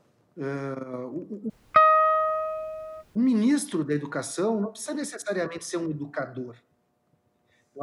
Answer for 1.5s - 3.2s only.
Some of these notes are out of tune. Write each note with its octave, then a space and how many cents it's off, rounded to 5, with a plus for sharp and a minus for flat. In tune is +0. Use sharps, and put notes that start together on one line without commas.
D#5 +20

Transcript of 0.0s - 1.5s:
Uh, o,